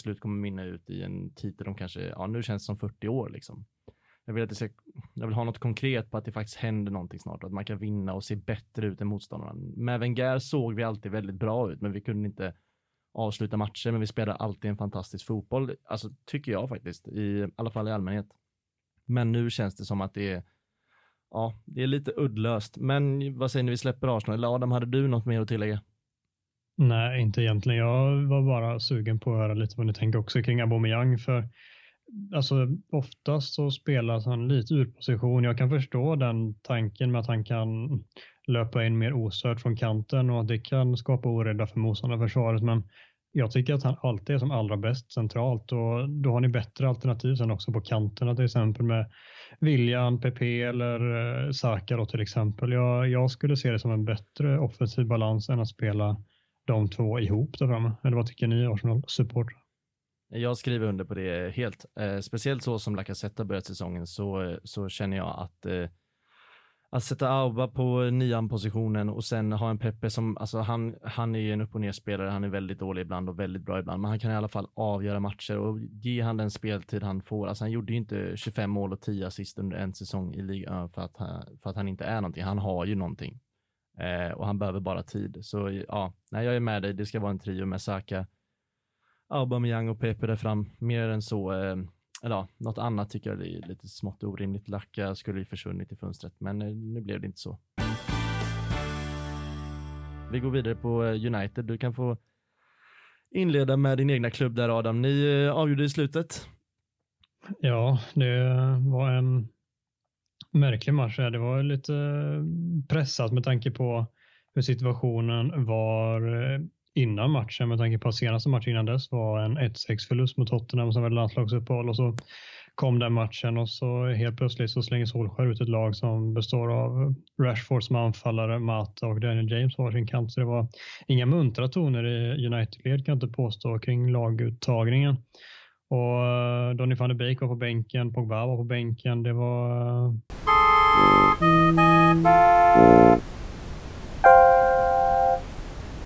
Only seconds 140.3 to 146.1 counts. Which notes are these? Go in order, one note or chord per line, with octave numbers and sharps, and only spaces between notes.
G#4 A4 C6
G1
E3 D#5
D#5 G#5
F4 A4
A#1
C5 F5 G5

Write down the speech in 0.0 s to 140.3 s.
slut kommer minna ut i en titel om kanske, ja nu känns det som 40 år liksom. Jag vill, att det ska, jag vill ha något konkret på att det faktiskt händer någonting snart, att man kan vinna och se bättre ut än motståndarna. Med Wenger såg vi alltid väldigt bra ut, men vi kunde inte avsluta matcher, men vi spelade alltid en fantastisk fotboll, alltså tycker jag faktiskt, i alla fall i allmänhet. Men nu känns det som att det är, ja, det är lite uddlöst. Men vad säger ni, vi släpper Arsenal, eller Adam, hade du något mer att tillägga? Nej, inte egentligen. Jag var bara sugen på att höra lite vad ni tänker också kring Aubameyang. För alltså, oftast så spelas han lite ur position. Jag kan förstå den tanken med att han kan löpa in mer ostört från kanten och att det kan skapa oreda för motståndarförsvaret. Men jag tycker att han alltid är som allra bäst centralt och då har ni bättre alternativ sen också på kanterna till exempel med William, PP eller eh, Saka då till exempel. Jag, jag skulle se det som en bättre offensiv balans än att spela de två ihop där framme? Eller vad tycker ni Arsenal-supportrar? Jag skriver under på det helt. Eh, speciellt så som Lacazette har börjat säsongen så, eh, så känner jag att eh, att sätta Auba på nian positionen och sen ha en Pepe som, alltså han, han är ju en upp och ner spelare, han är väldigt dålig ibland och väldigt bra ibland, men han kan i alla fall avgöra matcher och ge han den speltid han får. Alltså han gjorde ju inte 25 mål och 10 assist under en säsong i ligan för att, för att han inte är någonting. Han har ju någonting eh, och han behöver bara tid. Så ja, nej, jag är med dig. Det ska vara en trio med Saka, Aubameyang och Pepe där fram. Mer än så eh, eller ja, något annat tycker jag är lite smått orimligt. Lacka skulle ju försvunnit i fönstret, men eh, nu blev det inte så. Vi går vidare på eh, United. Du kan få inleda med din egna klubb där Adam. Ni eh, avgjorde i slutet. Ja, det var en märklig match. Det var lite pressat med tanke på hur situationen var eh, innan matchen med tanke på att senaste matchen innan dess var en 1-6 förlust mot Tottenham som var landslagsuppehåll och så kom den matchen och så helt plötsligt så slänger Solskjaer ut ett lag som består av Rashford som anfallare, Mata och Daniel James var sin kant. Så det var inga muntra toner i United-led kan jag inte påstå kring laguttagningen. Och eh, Donny van de Beek var på bänken, Pogba var på bänken. Det var eh,